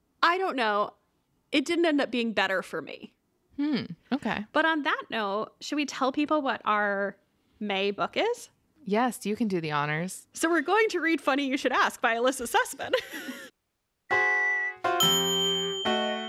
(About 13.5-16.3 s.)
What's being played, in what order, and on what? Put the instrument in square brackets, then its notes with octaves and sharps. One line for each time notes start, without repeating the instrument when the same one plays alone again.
[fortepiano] F#4 G#4 C5 [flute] B6
[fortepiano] F4 F#4 C5
[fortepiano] F2 E6 [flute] G4 [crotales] G7
[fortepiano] A3 F#4 [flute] D#5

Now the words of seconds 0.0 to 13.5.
I don't know. It didn't end up being better for me. Hmm. okay. But on that note, should we tell people what our May book is? Yes, you can do the honors. So we're going to read Funny You Should Ask by Elissa Sussman.